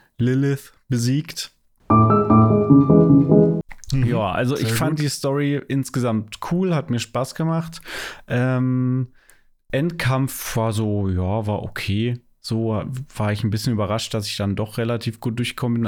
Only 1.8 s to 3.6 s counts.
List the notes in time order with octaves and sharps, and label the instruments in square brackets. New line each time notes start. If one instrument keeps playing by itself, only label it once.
[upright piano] A2 D6
G#3 E6
A2 D6
G#3
C#3
E3 G#3
C#3
E3 G#3